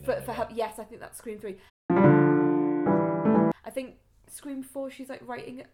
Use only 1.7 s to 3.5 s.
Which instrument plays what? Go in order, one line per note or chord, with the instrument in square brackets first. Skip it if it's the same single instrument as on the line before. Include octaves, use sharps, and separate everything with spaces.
[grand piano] F3
G3
D3 F3
E3 G3
A3
E3 G3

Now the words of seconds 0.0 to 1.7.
For, for help, yes, I think that's Scream Three.